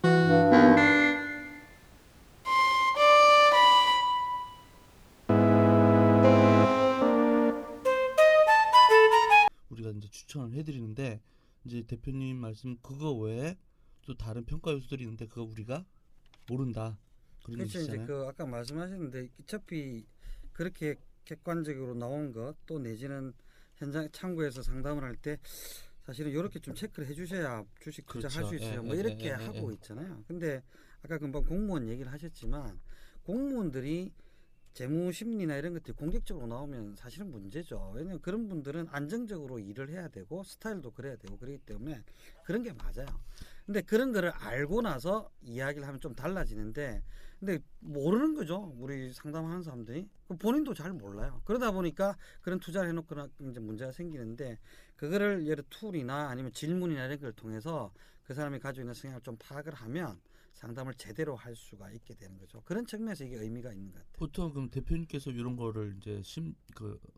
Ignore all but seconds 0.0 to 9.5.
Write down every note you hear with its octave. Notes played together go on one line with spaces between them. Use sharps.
E3 F#4
G2
D#2 B3
D4 C7
C6
D5
B5
G#2 B3 E4
C4
A#3 D4
C5
D#5
A5
B5
A4
A#5
G#5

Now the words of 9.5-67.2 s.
우리가 이제 추천을 해드리는데 이제 대표님 말씀 그거 외에 또 다른 평가 요소들이 있는데 그거 우리가 모른다 그렇죠. 이제. 그 아까 말씀하셨는데 어차피 그렇게 객관적으로 나온 것 또 내지는 현장 창구에서 상담을 할 때 사실은 이렇게 좀 체크를 해주셔야 주식 투자할 그렇죠. 수 있어요. 예, 뭐 예, 이렇게 예, 예, 하고 예. 있잖아요. 근데 아까 금방 공무원 얘기를 하셨지만 공무원들이 재무 심리나 이런 것들이 공격적으로 나오면 사실은 문제죠. 왜냐하면 그런 분들은 안정적으로 일을 해야 되고 스타일도 그래야 되고 그렇기 때문에 그런 게 맞아요. 근데 그런 거를 알고 나서 이야기를 하면 좀 달라지는데 근데 모르는 거죠. 우리 상담하는 사람들이 그 본인도 잘 몰라요. 그러다 보니까 그런 투자를 해놓거나 이제 문제가 생기는데 그거를 예를 tool이나 아니면 질문이나 이런 걸 통해서 그 사람이 가지고 있는 성향을 좀 파악을 하면 상담을 제대로 할 수가 있게 되는 거죠. 그런 측면에서 이게 의미가 있는 것 같아요. 보통 그럼 대표님께서 이런 거를 이제 심 그